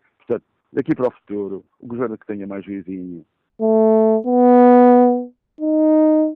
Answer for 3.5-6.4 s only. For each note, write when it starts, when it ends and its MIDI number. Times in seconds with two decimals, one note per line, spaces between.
3.61 4.17 57
4.27 5.25 59
5.61 6.30 63